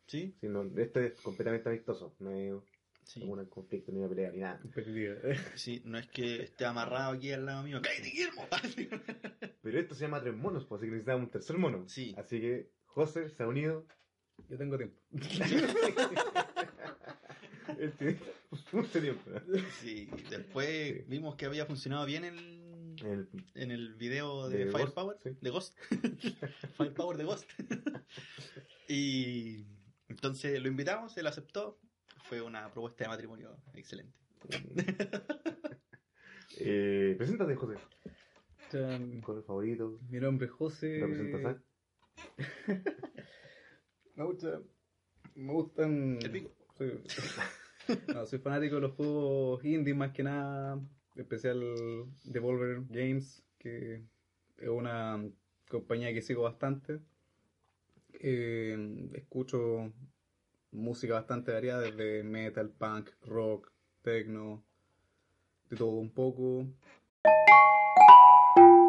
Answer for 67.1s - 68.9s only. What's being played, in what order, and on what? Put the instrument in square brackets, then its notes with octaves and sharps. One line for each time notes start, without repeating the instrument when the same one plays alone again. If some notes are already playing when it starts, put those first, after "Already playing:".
[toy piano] D#5 A5
[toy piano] G#5 C#6 [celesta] C7
[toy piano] F#5 G#5
[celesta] B5
F4 G5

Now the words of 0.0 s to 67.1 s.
Sí, Sí, no, este es completamente amistoso, no hay sí. ningún conflicto ni una pelea ni nada. Competitiva. Sí, no es que esté amarrado aquí al lado mío. ¡Cállate, Guillermo! Pero esto se llama Tres Monos, pues así que necesitamos un tercer mono. Sí. Así que José se ha unido. Yo tengo tiempo. Él tiene mucho tiempo. Sí, después vimos que había funcionado bien el, El- en el video de, De Firepower, Ghost, sí. de Ghost. Firepower de Ghost. y entonces lo invitamos, él aceptó. Fue una propuesta de matrimonio excelente. eh, preséntate, José. Color favorito. Mi nombre es José. ¿Representas a? Me gusta. Me gustan. El pico. Soy, no, soy fanático de los juegos indie más que nada. Especial Devolver Games, que es una compañía que sigo bastante. Eh, escucho música bastante variada, desde metal, punk, rock, techno, de todo un poco.